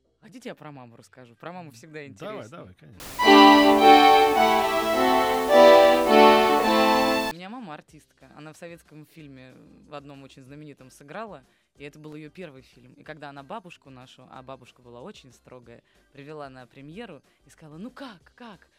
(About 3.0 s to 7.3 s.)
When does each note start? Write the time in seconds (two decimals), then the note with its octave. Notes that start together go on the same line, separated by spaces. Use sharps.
3.23 A3 D4 G4 B5
3.79 D4 F#4 A4 G5
4.36 A3 E4 G4 F#5
4.65 E5
4.93 C4 F#4 A4
5.50 B3 E4 G4 D5
6.07 A3 D4 F#4 A4
6.63 A3 C4 E4 A5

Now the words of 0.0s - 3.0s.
Хотите, я про маму расскажу? Про маму всегда интересно. Давай, давай, конечно.